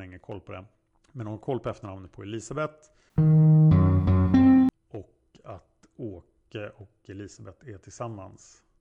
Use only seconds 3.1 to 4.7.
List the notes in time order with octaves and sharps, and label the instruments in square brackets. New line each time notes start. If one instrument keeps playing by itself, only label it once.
[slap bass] D#3
F#2
F#2
C4